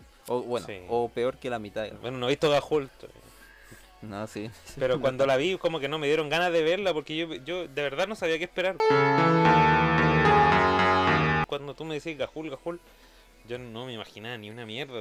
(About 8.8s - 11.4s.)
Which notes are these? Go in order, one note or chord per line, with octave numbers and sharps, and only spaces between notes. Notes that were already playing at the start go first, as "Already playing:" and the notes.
Already playing: A4
C#3
E3
D#2
E3
D#2
F#2 G#4
F#2
F#2
D#2